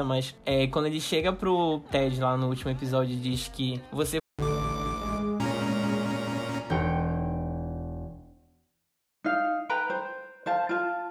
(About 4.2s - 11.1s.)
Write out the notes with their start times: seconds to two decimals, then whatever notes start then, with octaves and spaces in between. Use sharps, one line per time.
4.39 A1 D3 D6
5.01 G#3
5.40 A#2 C#4 A#5
6.70 E1 D#4 C#5 G5
9.24 D#4 F5
9.69 B4 G5 A#5
9.90 C5
10.46 C5 F5 A5
10.69 F4 A5